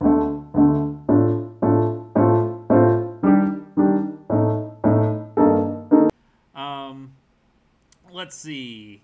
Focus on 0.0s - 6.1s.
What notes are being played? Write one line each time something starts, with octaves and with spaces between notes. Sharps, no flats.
D2 D3 A3
D2 D3 A3
A2 A3 D4 F4
A2 A3 D4 F4
A2 A3 C4 F4
A2 A3 C4 F4
D#3 G3 D4 G4
D#3 G3 D4 G4
A2 A3 D#4
A2 A3 D#4
G2 D#3 A#3 D#4 A4
D#3 A#3 D#4 A4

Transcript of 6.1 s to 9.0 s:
Um, let's see.